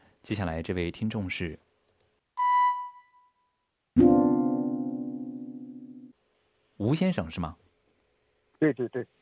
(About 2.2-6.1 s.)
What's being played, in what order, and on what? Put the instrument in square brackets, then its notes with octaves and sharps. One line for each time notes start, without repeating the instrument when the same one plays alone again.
[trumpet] B5
[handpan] B3 C4 D4 F4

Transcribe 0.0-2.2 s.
接下来这位听众是